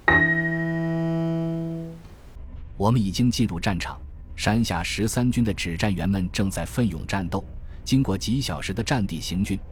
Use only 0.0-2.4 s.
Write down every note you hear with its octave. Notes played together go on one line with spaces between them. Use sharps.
E3 A#6